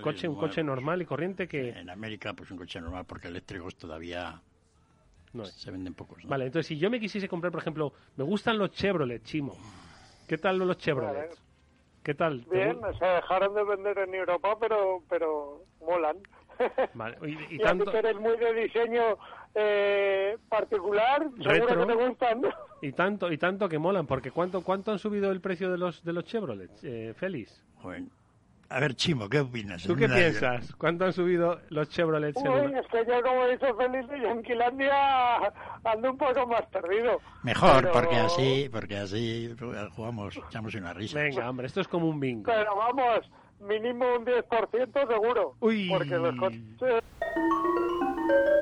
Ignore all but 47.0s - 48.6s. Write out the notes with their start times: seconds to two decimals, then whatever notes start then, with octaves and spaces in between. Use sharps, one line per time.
47.22 E5
47.36 E4
47.51 C#6
47.64 F4
47.76 B4
47.89 C6
48.01 C#4
48.17 E4
48.29 C#5
48.46 D5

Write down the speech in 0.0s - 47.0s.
Un coche, un coche normal y corriente que... En América, pues un coche normal, porque eléctricos todavía no se venden pocos. Vale, entonces si yo me quisiese comprar, por ejemplo, me gustan los Chevrolet, Chimo. ¿Qué tal los Chevrolet? ¿Qué tal? Bien, se dejaron de vender en Europa, pero, pero molan. Vale, y, y, tanto... tú eres muy de diseño eh, particular, seguro que te gustan. Y tanto, y tanto que molan, porque ¿cuánto, cuánto han subido el precio de los, de los Chevrolet, eh, Félix? Bueno, a ver, Chimo, ¿qué opinas? ¿Tú qué piensas? ¿Cuánto han subido los Chevrolet? Uy, es que yo, como dice Félix, en Yanquilandia ando un poco más perdido. Mejor, porque así porque así jugamos, echamos una risa. Venga, hombre, esto es como un bingo. Pero vamos, mínimo un 10% seguro. Uy. Porque los coches